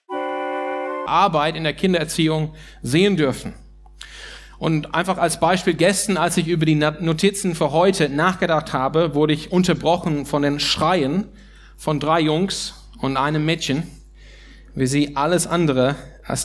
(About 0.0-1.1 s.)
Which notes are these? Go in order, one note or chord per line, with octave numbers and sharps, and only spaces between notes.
D4 F#4 C5 G5 B5
A5 C6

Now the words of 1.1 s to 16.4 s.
Arbeit in der Kindererziehung sehen dürfen. Und einfach als Beispiel, gestern, als ich über die Notizen für heute nachgedacht habe, wurde ich unterbrochen von den Schreien von drei Jungs und einem Mädchen, wie sie alles andere als